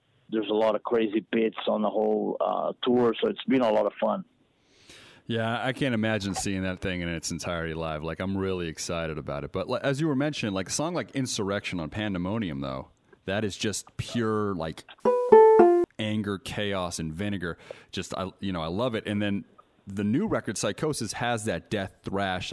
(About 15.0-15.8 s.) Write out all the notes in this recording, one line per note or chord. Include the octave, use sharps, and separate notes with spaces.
B4
A4
F4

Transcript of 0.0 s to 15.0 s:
there's a lot of crazy bits on the whole uh, tour. So it's been a lot of fun. Yeah, I can't imagine seeing that thing in its entirety live. Like, I'm really excited about it. But as you were mentioning, like a song like Insurrection on Pandemonium, though, that is just pure like